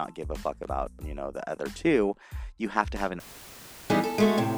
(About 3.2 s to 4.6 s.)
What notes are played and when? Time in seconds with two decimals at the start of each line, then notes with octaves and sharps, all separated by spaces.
3.90 E3 G3 B3 D#4 G#4
4.03 A4
4.18 G#3 A3 F#4
4.38 A2 C3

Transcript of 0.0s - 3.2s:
not give a fuck about, you know, the other two. You have to have an